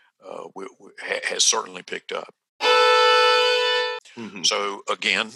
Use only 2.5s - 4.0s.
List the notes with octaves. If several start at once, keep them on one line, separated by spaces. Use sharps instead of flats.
A4 B4